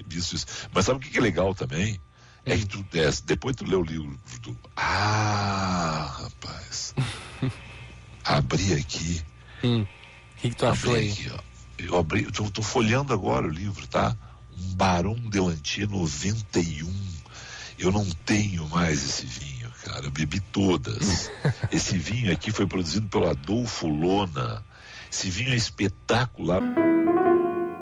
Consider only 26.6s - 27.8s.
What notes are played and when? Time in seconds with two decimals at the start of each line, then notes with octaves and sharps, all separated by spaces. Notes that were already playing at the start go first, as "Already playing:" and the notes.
Already playing: B3
26.77 E4
27.07 F4
27.17 F#4
27.25 F4